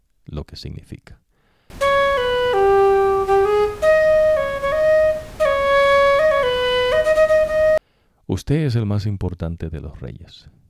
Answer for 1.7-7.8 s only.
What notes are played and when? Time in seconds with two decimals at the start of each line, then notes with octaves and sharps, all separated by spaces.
1.81 C#5
2.17 B4
2.53 G4
3.27 G4
3.45 G#4
3.82 D#5
4.37 C#5
4.62 C#5
4.72 D#5
5.40 D#5
5.45 C#5
6.19 D#5
6.31 C#5
6.43 B4
6.92 D#5
7.04 D#5
7.16 D#5
7.28 D#5
7.47 D#5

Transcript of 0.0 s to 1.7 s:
lo que significa.